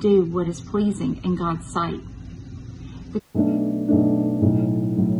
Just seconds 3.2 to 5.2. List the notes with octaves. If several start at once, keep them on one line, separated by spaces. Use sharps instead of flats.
B1 B2 A3 D4
B1 B2 A3 D4
B1 A2 F#3
A2 F#3